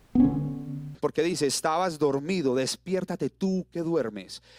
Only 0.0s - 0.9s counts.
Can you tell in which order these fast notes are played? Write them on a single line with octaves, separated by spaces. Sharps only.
B3 C#4 D3